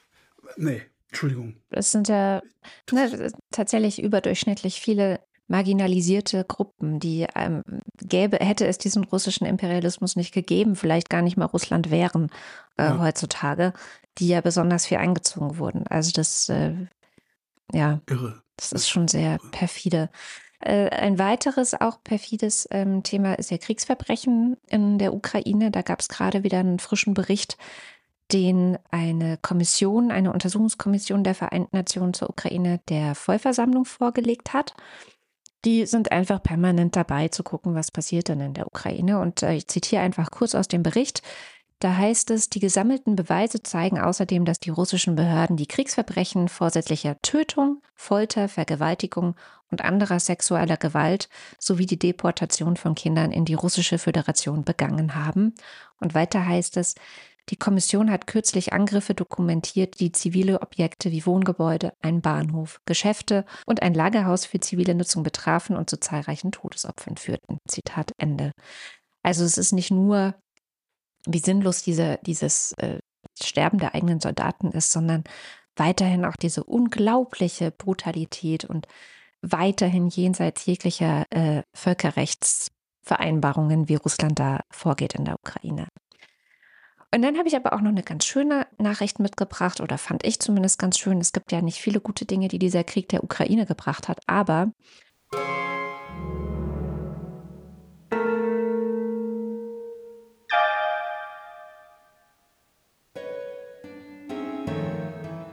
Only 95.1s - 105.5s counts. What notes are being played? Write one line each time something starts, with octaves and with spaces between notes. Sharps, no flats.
F3 C#4 G#4 C6
D2 E3 F#3 G#3
A3 A#4
D#5 F5 G#5 D6 G6 A6
B4 C#5 D#5
D4
C4 C#4 D#4 G#4 E5
D#3 F3 A3 C#5 E5
E3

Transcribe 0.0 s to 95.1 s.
nee, Entschuldigung. Es sind ja ne, tatsächlich überdurchschnittlich viele marginalisierte Gruppen, die ähm, gäbe, hätte es diesen russischen Imperialismus nicht gegeben, vielleicht gar nicht mal Russland wären äh, Ja. heutzutage, die ja besonders viel eingezogen wurden. Also das, äh, ja, Irre. Das ist schon sehr perfide. Äh, ein weiteres auch perfides ähm, Thema ist ja Kriegsverbrechen in der Ukraine. Da gab es gerade wieder einen frischen Bericht, den eine Kommission, eine Untersuchungskommission der Vereinten Nationen zur Ukraine der Vollversammlung vorgelegt hat. Die sind einfach permanent dabei zu gucken, was passiert denn in der Ukraine. Und äh, ich zitiere einfach kurz aus dem Bericht. Da heißt es, die gesammelten Beweise zeigen außerdem, dass die russischen Behörden die Kriegsverbrechen vorsätzlicher Tötung, Folter, Vergewaltigung und anderer sexueller Gewalt sowie die Deportation von Kindern in die russische Föderation begangen haben. Und weiter heißt es, die Kommission hat kürzlich Angriffe dokumentiert, die zivile Objekte wie Wohngebäude, ein Bahnhof, Geschäfte und ein Lagerhaus für zivile Nutzung betrafen und zu zahlreichen Todesopfern führten. Zitat Ende. Also es ist nicht nur, wie sinnlos diese, dieses äh, Sterben der eigenen Soldaten ist, sondern weiterhin auch diese unglaubliche Brutalität und weiterhin jenseits jeglicher äh, Völkerrechtsvereinbarungen, wie Russland da vorgeht in der Ukraine. Und dann habe ich aber auch noch eine ganz schöne Nachricht mitgebracht, oder fand ich zumindest ganz schön. Es gibt ja nicht viele gute Dinge, die dieser Krieg der Ukraine gebracht hat, aber